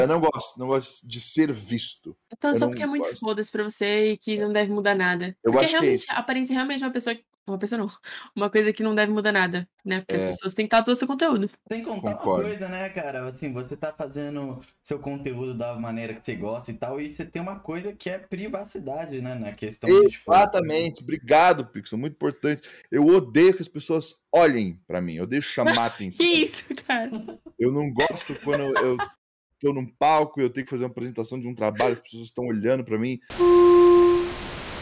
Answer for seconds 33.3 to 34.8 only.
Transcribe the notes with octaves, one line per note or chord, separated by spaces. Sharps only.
F4